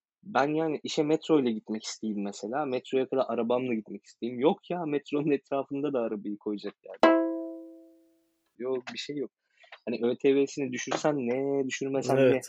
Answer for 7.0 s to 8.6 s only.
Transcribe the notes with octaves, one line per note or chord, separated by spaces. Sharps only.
E4 C5